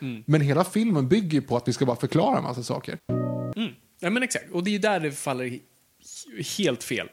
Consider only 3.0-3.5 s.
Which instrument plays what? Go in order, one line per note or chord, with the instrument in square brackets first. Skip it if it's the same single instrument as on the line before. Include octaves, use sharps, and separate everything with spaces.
[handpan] B2 F#3 D4 D#5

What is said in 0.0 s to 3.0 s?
Men hela filmen bygger på att vi ska bara förklara en massa saker.